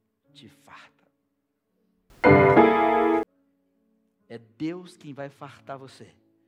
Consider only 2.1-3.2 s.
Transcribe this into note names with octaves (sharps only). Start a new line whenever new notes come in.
F1 G2 D3 B4 C7
A#3 E4 G#4 A4